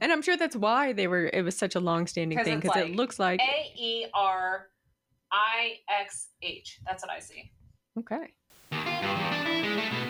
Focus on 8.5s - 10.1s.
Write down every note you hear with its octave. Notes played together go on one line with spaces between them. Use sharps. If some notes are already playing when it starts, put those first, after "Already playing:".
D#2
F4
G2
E2
D4
E4
G#3
A3
B2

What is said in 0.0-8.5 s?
and I'm sure that's why they were. It was such a long-standing 'Cause thing it's because it looks like A E R I X H. That's what I see. okay.